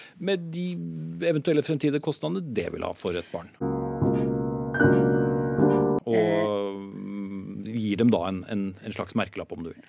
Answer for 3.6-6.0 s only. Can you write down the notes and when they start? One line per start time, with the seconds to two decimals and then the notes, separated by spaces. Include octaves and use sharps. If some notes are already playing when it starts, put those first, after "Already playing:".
Already playing: C#2 C#3 F#3 A#3
4.01 C#2 B2 A#3
4.74 G6
4.79 C#2 B2 F#3 A#3 D4 F#6
5.58 D2 D3 G3 A#3 D4